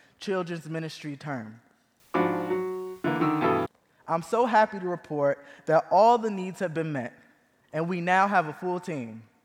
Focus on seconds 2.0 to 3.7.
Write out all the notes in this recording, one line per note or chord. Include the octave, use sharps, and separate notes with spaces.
G#2 F3 D4 F#4 B5 D6
F#3
D3 E3 A#3
D3 D#3 E6
G2 B2 E3 A4 D#6